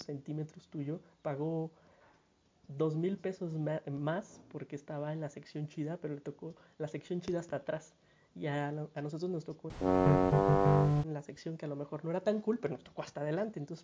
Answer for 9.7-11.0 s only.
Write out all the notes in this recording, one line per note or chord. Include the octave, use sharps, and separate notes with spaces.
F#2
D3
G2 D3
D3
D3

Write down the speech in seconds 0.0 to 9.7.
centímetros tuyo, pagó dos mil pesos más porque estaba en la sección chida, pero le tocó la sección chida hasta atrás. Y a, a nosotros nos tocó